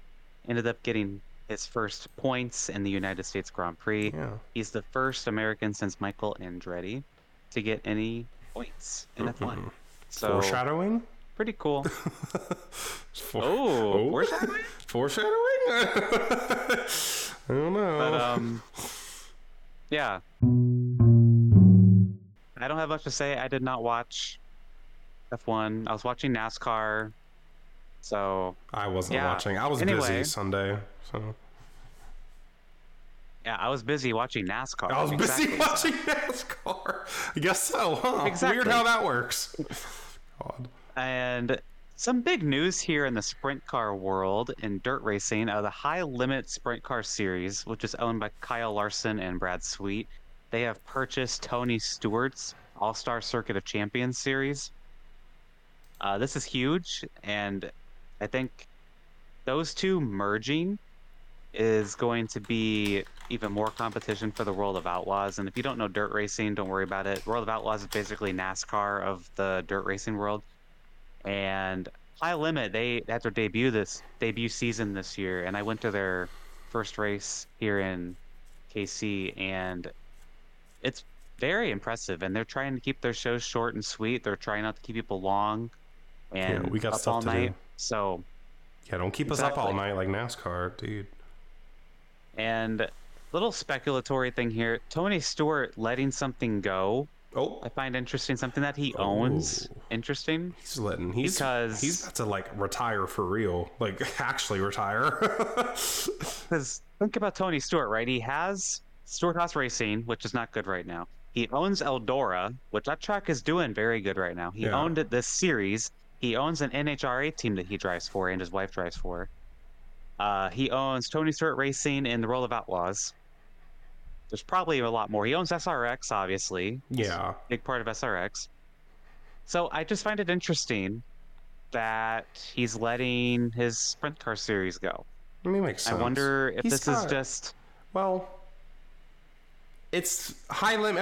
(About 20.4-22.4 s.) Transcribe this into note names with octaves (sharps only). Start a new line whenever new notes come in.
B2
A#2
G#2 F#3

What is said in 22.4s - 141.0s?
I don't have much to say. I did not watch F1. I was watching NASCAR. So I wasn't yeah. watching. I was Anyway. busy Sunday, so yeah, I was busy watching NASCAR. I was busy watching NASCAR. I guess so, huh? Exactly. Weird how that works. God. And some big news here in the sprint car world in dirt racing. Uh, the High Limit Sprint Car Series, which is owned by Kyle Larson and Brad Sweet, they have purchased Tony Stewart's All Star Circuit of Champions series. Uh, this is huge, and I think those two merging is going to be even more competition for the World of Outlaws. And if you don't know dirt racing, don't worry about it. World of Outlaws is basically NASCAR of the dirt racing world. And High Limit, they had their debut this debut season this year, and I went to their first race here in KC, and it's very impressive. And they're trying to keep their shows short and sweet. They're trying not to keep people long and we got up stuff all to do. So Yeah, don't keep us up all night like NASCAR, dude. And little speculatory thing here. Tony Stewart letting something go. Oh, I find interesting. Something that he oh. owns. Oh. Interesting. he's letting he's Because- he's about to like retire for real, like actually retire. Because think about Tony Stewart, right? He has Stewart-Haas Racing, which is not good right now. He owns Eldora, which that track is doing very good right now. He Yeah. owned it this series. He owns an NHRA team that he drives for and his wife drives for. Uh, he owns Tony Stewart Racing and the World of Outlaws. There's probably a lot more. He owns SRX, obviously. yeah, big part of SRX. So I just find it interesting that he's letting his sprint car series go. I mean, makes sense. I wonder if He's this got- is just Well, it's high limit.